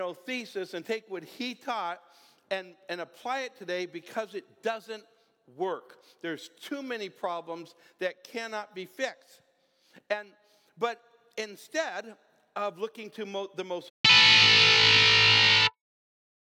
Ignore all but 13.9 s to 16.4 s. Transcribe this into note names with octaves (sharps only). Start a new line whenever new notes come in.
A4 B4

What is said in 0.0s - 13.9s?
know, thesis and take what he taught and, and apply it today because it doesn't work. There's too many problems that cannot be fixed. And, but instead of looking to mo- the most